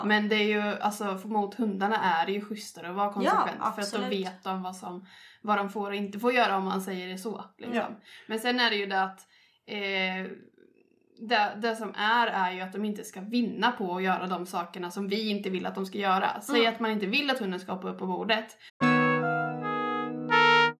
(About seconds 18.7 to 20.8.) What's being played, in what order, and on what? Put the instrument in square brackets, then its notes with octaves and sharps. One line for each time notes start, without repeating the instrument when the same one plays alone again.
[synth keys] D#3 B3 E6 [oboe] C#5
[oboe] F5
G#4
[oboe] A4 [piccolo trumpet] A#4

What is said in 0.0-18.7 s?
Men det är ju, alltså mot hundarna är det ju schysstare att vara konsekvent. för att då vet de vad, som, vad de får och inte får göra om man säger det så. Liksom. Ja. Men sen är det ju det att eh, det, det som är är ju att de inte ska vinna på att göra de sakerna som vi inte vill att de ska göra. Säg Mm. att man inte vill att hunden ska hoppa upp på bordet.